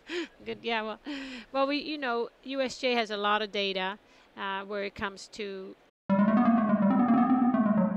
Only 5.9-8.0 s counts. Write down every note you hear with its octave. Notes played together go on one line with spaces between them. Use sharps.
G3
G#3
A3
B3
A#3
A3
G#3
G3
C4
B3
A#3
C4
B3
C4
B3
A3
G#3
F#3